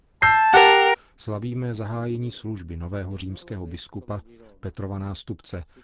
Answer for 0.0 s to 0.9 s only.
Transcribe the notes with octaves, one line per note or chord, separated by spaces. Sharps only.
A5 E6 G6 C7
G4 A#4 F#5